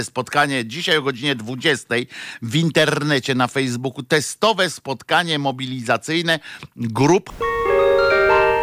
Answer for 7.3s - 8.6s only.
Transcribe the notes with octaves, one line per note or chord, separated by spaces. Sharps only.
A#4 C#6 A#6
G4 G#4 A#4 C#5
D#6
F6
G4 D#5 G6 D7
A#4 A5 A#5 C6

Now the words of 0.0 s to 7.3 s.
spotkanie, dzisiaj o godzinie 20 w internecie, na Facebooku, testowe spotkanie mobilizacyjne grup